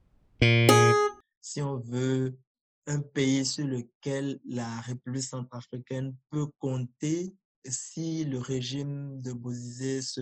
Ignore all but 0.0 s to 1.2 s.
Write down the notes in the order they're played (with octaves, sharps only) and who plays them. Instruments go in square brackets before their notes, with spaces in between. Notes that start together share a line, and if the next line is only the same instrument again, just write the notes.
[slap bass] A#2
[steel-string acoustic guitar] G#4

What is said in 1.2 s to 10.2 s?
si on veut, un pays sur lequel la République centrafricaine peut compter si le régime de Bozizé se